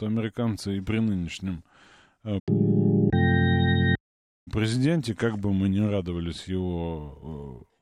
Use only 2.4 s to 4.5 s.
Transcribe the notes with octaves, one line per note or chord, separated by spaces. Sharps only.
A2 D3 F3 G3 G#3
F#2 C3 F3 A3 G5 A#6